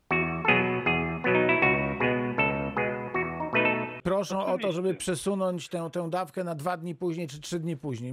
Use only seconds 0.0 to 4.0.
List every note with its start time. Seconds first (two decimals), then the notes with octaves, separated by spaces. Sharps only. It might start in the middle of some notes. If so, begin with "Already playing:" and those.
0.11 E2 F#4
0.45 A4
0.48 B2 F#3 B3 G#4
0.86 E2 G#4
1.24 B2 F#3 B3
1.35 D#4
1.49 E4
1.62 C#2 F#4
2.00 B2 G#3 B3 G#4
2.38 C#2 A4
2.77 B2 G#3 B3 G#4
3.14 E2 F#4
3.40 D#4
3.53 B2 A3 D#4 B4
3.65 A4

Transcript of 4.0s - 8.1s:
proszą o to, żeby Oczywiście. przesunąć tę, tę dawkę na dwa dni później czy trzy dni później?